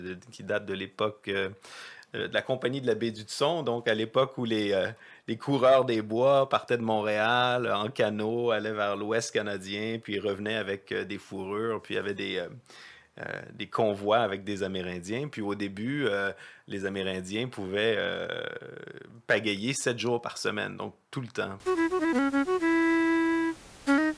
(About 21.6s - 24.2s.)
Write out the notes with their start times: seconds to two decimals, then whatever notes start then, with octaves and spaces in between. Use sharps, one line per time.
21.66 F#4
21.76 E4
21.91 F#4
22.00 D#4
22.05 E4
22.14 B3
22.19 C#4
22.32 C#4
22.46 F#4
22.61 E4
23.87 C#4
23.98 D#4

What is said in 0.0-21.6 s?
qui date de l'époque euh, de la compagnie de la baie du Tson, donc à l'époque où les, euh, les coureurs des bois partaient de Montréal euh, en canot, allaient vers l'ouest canadien, puis revenaient avec euh, des fourrures, puis avait des, euh, euh, des convois avec des Amérindiens. Puis au début, euh, les Amérindiens pouvaient euh, pagayer sept jours par semaine, donc tout le temps.